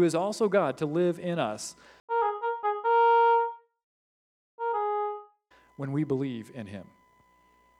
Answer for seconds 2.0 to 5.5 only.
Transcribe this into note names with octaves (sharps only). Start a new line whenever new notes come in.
A#4
G#4
A#4
G#4
A#4
A#4
G#4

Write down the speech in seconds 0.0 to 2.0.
is also God, to live in us